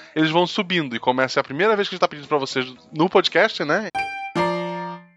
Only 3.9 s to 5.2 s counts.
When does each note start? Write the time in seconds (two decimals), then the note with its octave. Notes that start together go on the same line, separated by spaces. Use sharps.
3.95 G5 D7
4.36 F3 D5 A#5 C7